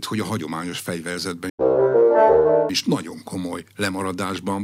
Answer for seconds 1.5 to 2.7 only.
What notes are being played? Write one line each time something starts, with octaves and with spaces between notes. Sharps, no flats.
C2
C3 G3
A#2
A3 D4
D#2
D#3 A3 D4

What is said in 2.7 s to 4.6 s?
is nagyon komoly lemaradásban